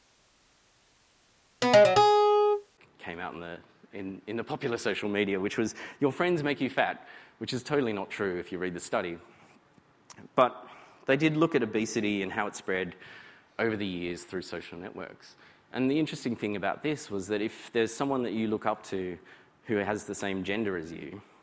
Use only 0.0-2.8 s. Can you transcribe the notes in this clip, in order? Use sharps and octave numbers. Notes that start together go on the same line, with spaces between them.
B3
G#3
F#3
G#4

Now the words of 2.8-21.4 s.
came out in the in, in the popular social media, which was "Your friends make you fat," which is totally not true if you read the study. But they did look at obesity and how it spread over the years through social networks. And the interesting thing about this was that if there's someone that you look up to who has the same gender as you,